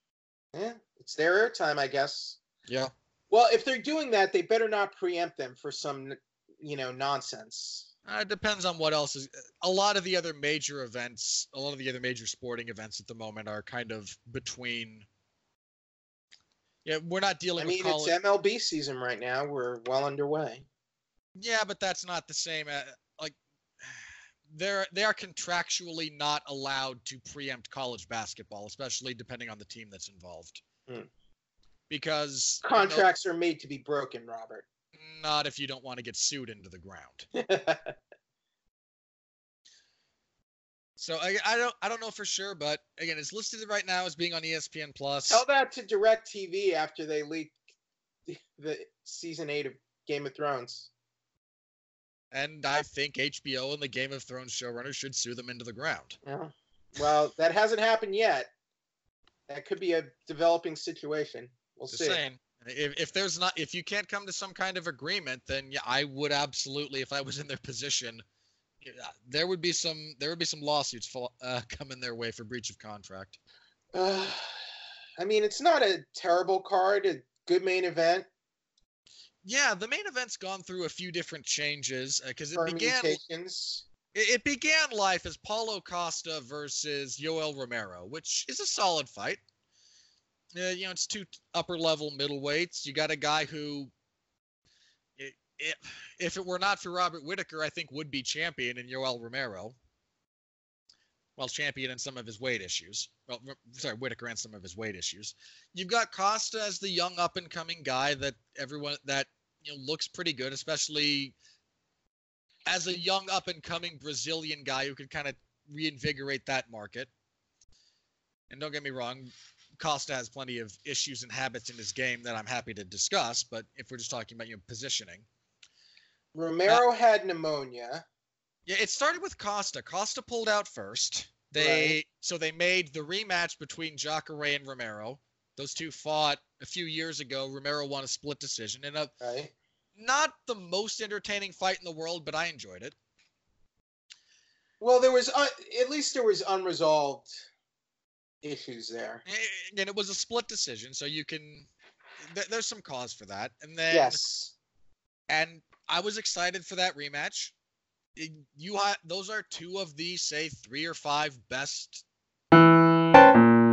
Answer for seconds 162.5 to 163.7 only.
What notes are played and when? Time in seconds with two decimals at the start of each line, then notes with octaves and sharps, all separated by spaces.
162.52 E3
163.14 C#4 B4 C5 G5 A5
163.34 A#2